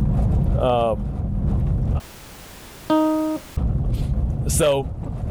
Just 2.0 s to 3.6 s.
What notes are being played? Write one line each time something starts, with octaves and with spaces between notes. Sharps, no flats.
D#4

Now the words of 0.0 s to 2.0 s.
Um,